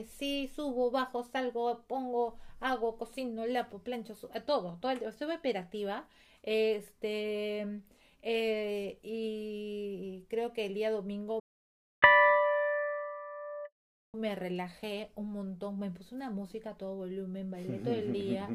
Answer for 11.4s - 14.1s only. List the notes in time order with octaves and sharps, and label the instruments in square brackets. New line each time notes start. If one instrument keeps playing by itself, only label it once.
[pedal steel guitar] D5 B5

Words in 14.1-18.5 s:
me relajé un montón, me puse una música a todo volumen, bailé todo el día,